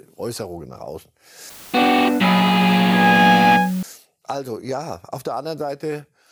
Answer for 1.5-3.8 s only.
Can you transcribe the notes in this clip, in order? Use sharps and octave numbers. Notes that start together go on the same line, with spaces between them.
B3 D4 F#4 G4
A#2 F#3 G#4 C#5 B5
B3 D4 G#5